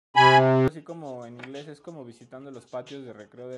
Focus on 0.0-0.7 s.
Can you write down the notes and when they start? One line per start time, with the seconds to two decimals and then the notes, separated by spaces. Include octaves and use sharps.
0.16 C3 G#5 B5